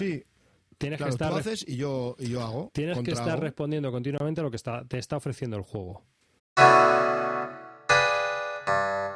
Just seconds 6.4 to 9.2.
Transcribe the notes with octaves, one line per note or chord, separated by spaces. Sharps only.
B2 D3 A3 C#4 E4 F#4
D4 G#4 B4 F5 G5
G2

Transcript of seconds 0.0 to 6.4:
Sí, Tienes claro, que estar tú haces y yo, y yo hago. Tienes que estar hago. respondiendo continuamente a lo que está, te está ofreciendo el juego.